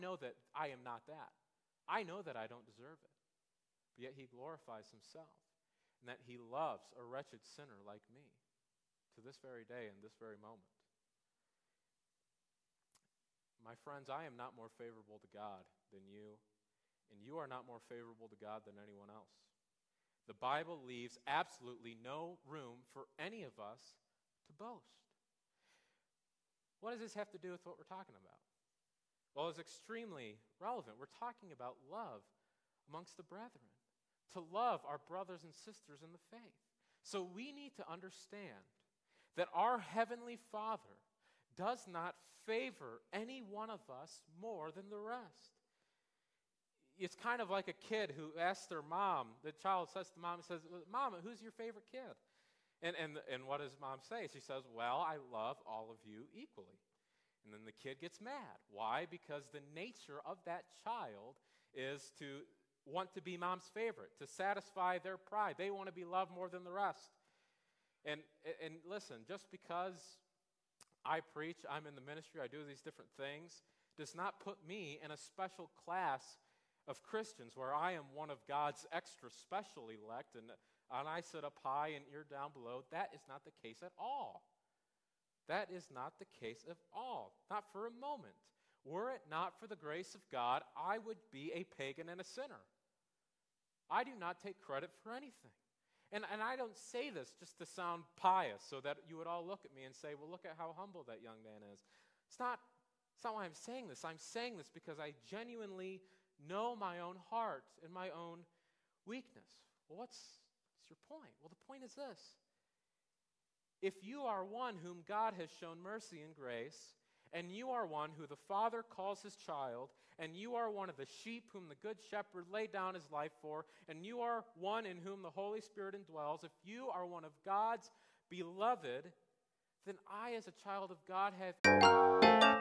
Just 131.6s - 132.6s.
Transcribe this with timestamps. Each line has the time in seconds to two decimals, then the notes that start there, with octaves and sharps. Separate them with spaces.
131.64 D2 G2 G#5 G6 A#6 D7
131.81 F#2 F5 G5 A#5 C#6 E6 F6
132.22 A3 C5 E5 F5 G#5
132.41 C#4 D6 G6 A#6 E7 F7